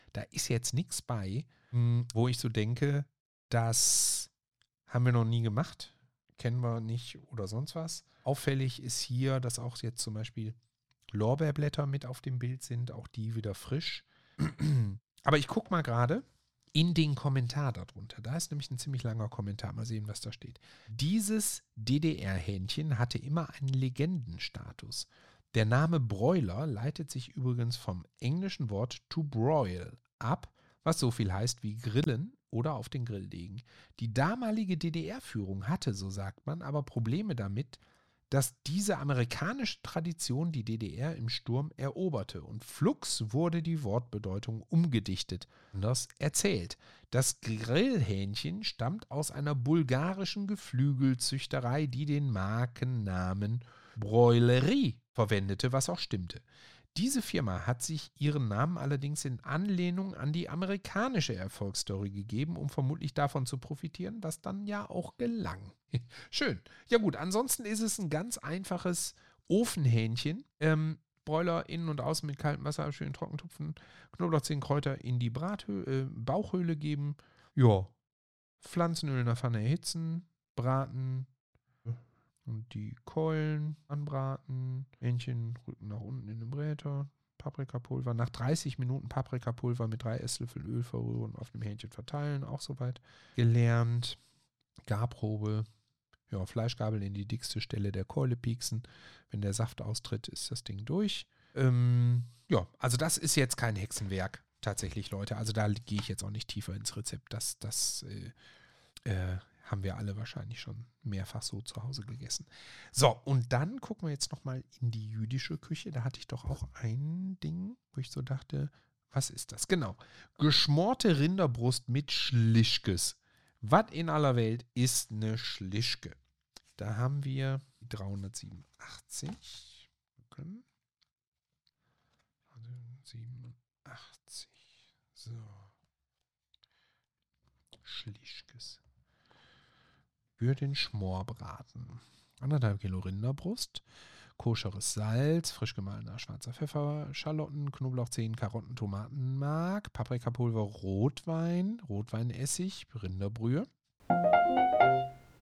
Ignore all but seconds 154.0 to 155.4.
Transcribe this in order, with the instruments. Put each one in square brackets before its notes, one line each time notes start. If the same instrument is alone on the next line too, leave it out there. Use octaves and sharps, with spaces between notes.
[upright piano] F3 F5
D#5
F5
C4 F4
F#5
D#5
C3 F5